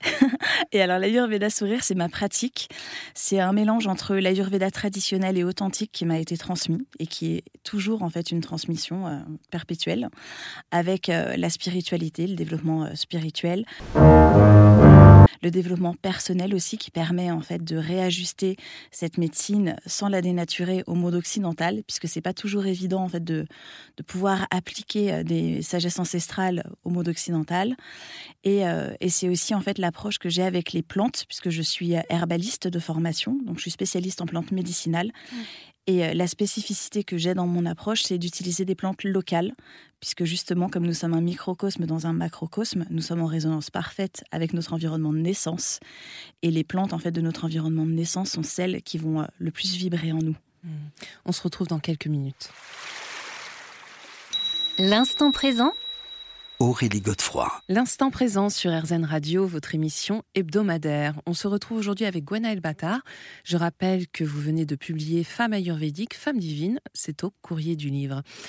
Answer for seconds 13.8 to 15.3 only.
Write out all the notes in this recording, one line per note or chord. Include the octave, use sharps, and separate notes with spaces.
D#2
G#2
D2 G2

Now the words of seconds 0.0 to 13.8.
et alors l'Ayurveda sourire, c'est ma pratique. C'est un mélange entre l'Ayurveda traditionnel et authentique qui m'a été transmis et qui est toujours en fait une transmission euh, perpétuelle avec euh, la spiritualité, le développement euh, spirituel,